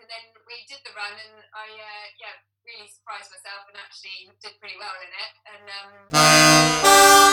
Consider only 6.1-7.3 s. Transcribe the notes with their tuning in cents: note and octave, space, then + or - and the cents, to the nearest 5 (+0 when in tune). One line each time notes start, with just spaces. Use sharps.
D#3 -5 B3 +0 F5 -35
D4 -10 G4 +20 G5 +0